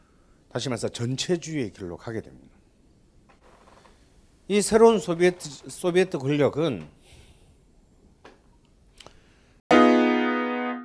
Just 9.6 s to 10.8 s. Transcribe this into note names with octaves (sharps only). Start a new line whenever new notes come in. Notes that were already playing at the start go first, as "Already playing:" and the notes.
B3 D#4 F4 G#4